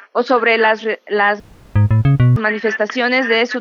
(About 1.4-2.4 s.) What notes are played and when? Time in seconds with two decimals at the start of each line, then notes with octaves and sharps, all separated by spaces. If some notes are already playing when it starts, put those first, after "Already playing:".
1.76 G#2
1.91 A2
2.05 C#3
2.20 B2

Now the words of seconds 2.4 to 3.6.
manifestaciones de su